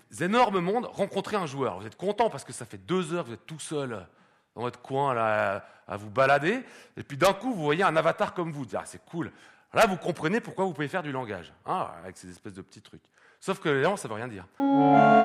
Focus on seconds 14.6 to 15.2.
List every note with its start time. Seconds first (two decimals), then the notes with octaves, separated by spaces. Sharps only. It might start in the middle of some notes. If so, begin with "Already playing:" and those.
Already playing: C#4
14.73 D3
14.93 A3 F5